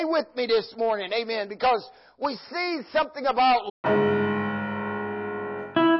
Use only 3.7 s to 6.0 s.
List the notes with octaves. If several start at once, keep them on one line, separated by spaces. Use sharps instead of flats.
G1 G#2
E4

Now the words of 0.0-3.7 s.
with me this morning, amen, because we see something about